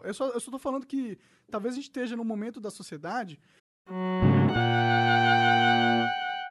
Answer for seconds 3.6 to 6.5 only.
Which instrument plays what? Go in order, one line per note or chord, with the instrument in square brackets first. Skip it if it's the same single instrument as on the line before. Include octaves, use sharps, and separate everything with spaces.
[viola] F#3
[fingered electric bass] G#2 C#3 A3
[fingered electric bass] A#2 [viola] F#5 G5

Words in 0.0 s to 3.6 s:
Eu só, eu só tô falando que talvez a gente esteja num momento da sociedade